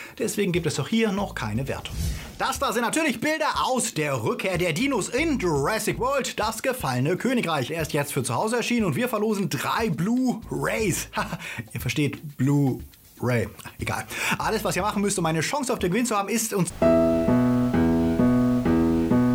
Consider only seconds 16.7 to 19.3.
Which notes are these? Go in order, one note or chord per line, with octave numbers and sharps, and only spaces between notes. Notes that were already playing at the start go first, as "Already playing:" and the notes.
E2 E5
B2
E2
B2
E2
B2